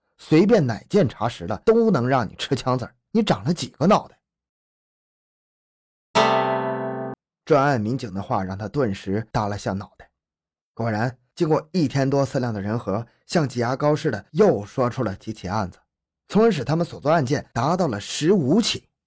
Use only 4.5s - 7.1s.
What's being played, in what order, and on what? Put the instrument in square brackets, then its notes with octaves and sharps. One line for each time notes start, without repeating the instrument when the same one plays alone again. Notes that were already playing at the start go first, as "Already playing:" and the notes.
[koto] C3 G3 A3 B3